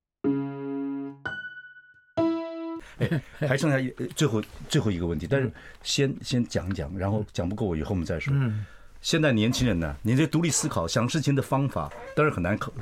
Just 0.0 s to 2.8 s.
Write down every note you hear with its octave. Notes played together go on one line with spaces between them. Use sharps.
C#3
F#6
E4